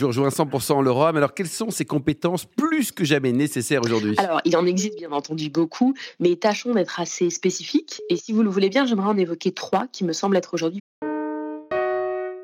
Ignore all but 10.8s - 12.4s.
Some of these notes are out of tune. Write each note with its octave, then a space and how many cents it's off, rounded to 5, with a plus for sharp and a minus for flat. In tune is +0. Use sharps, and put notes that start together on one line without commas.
D#4 -35 A4 +0
F#4 +0 D#5 +0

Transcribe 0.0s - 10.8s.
Je rejoins 100% Laura. Mais alors, quelles sont ces compétences plus que jamais nécessaires aujourd'hui? Alors, il en existe bien entendu beaucoup, mais tâchons d'être assez spécifiques. Et si vous le voulez bien, j'aimerais en évoquer trois qui me semblent être aujourd'hui